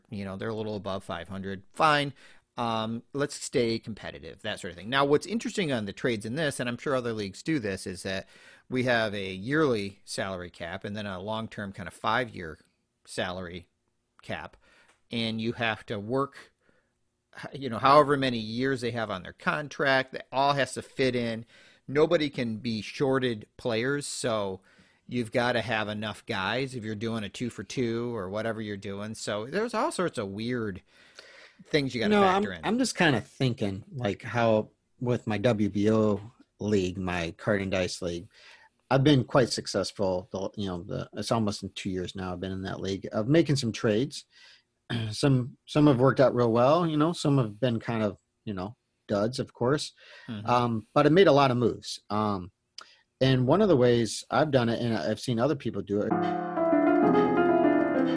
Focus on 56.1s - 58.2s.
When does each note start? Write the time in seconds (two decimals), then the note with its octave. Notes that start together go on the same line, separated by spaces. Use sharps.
56.11 G#2 F3 F4
56.57 E4
56.72 D4
56.87 F4
57.02 E2 C3 F3 G#4
57.14 G#4
57.25 G#4
57.37 F4
57.49 E4
57.64 D4
57.79 D4
57.95 C4
57.98 E3